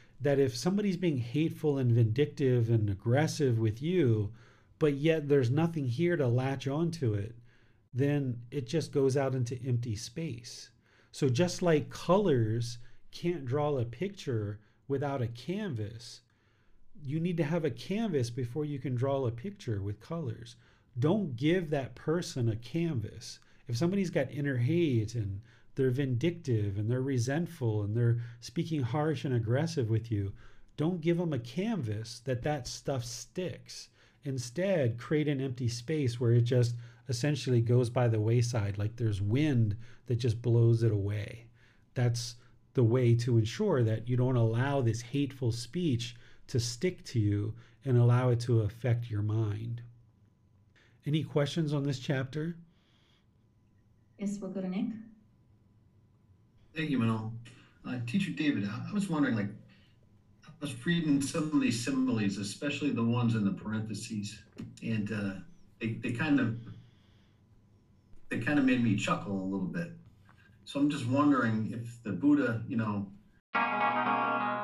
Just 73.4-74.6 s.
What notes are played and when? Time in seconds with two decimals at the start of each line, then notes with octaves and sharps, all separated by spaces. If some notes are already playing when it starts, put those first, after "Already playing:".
73.55 B2 A#3 C#4
73.72 G#3
73.80 A#3 C#4
73.89 B2
73.96 D#4
74.06 G#3 A#3 C#4
74.23 B2
74.40 G#3